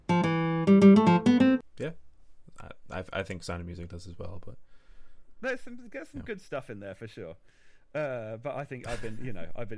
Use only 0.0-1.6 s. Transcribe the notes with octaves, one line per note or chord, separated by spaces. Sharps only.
F3
E3
G3
G3
A3
F3
B3
C4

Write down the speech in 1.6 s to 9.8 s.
yeah. I, I I think Sound of Music does as well, but There's some there's some Yeah. good stuff in there for sure. Uh, but I think I've been, you know, I've been.